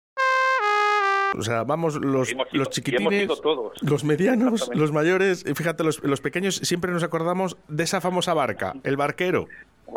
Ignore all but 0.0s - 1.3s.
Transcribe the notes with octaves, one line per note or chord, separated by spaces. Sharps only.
C5
G#4
G4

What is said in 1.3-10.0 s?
O sea, vamos los, los chiquitines, los medianos, los mayores. Fíjate, los, los pequeños siempre nos acordamos de esa famosa barca, el barquero.